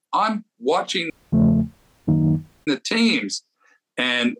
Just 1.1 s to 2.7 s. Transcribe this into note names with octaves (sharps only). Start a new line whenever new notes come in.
E2 C#3 F3 A3
F#2 D#3 F#3 A#3 D#4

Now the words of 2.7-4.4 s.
the teams. And